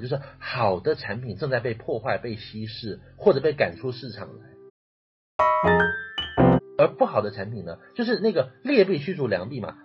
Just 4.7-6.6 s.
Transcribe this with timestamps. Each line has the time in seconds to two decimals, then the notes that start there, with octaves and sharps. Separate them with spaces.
5.39 D#5 B5 C#6 E6
5.63 F2 G#4 D#5 A#5 A6
5.80 G6
6.18 F#7 G7
6.37 C2 C3 F3 B3 C4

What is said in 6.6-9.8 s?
而不好的产品呢，就是那个劣币驱逐良币嘛。